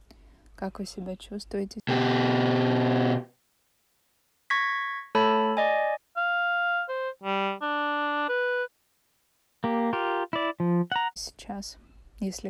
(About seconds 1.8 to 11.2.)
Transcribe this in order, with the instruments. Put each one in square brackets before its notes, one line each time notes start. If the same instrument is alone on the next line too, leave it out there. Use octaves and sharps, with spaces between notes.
[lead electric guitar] B2 G4
[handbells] C#6 G#6 A#6 B6
A3 A4 C#5 A5 B5
D5 D#5 G#5
[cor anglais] F5
C5
G3
D4
B4
[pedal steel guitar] A#3 G4
F4 G4 A#4
E4 D5
F3
F#5 A#5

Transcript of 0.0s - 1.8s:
Как вы себя чувствуете